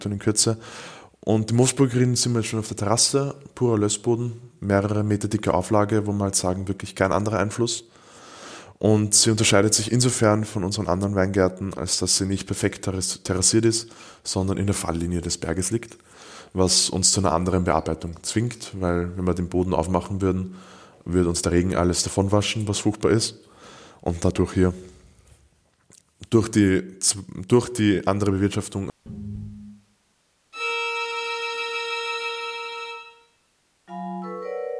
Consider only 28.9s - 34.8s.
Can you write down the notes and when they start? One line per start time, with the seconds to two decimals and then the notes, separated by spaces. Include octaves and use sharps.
29.06 D#2 G#2
29.35 G#3
30.54 A#4 E6
33.88 F#3 F4 F5 G#5 B5
34.22 A4 B4 C#6 E6
34.42 A#4 B4 C#5 D5 F#5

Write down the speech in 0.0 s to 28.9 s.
dann in Kürze. Und die Moosburgerin sind wir jetzt schon auf der Terrasse, purer Lössboden, mehrere Meter dicke Auflage, wo wir halt sagen, wirklich kein anderer Einfluss. Und sie unterscheidet sich insofern von unseren anderen Weingärten, als dass sie nicht perfekt terras- terrassiert ist, sondern in der Falllinie des Berges liegt, was uns zu einer anderen Bearbeitung zwingt, weil wenn wir den Boden aufmachen würden, würde uns der Regen alles davonwaschen, was fruchtbar ist. Und dadurch hier durch die, durch die andere Bewirtschaftung